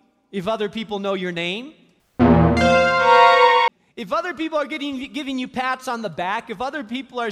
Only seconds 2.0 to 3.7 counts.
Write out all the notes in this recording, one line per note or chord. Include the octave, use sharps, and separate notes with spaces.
E2 A#2
C5 F5
B4 A#5 C#6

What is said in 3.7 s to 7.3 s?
if other people are getting, giving you pats on the back, if other people are